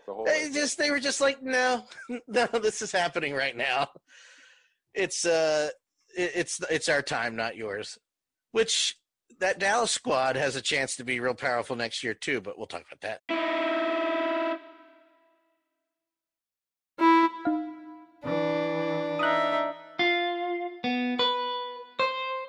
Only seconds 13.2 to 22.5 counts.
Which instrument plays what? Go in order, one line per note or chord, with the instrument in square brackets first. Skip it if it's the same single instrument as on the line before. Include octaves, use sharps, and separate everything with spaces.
[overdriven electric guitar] D#4 E4
[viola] E4
[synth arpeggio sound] D#4 F5
[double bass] E3 [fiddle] D4
[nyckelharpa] D#4 E5 [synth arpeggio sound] D#6 F#6
[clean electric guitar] F4
B3
B4
C5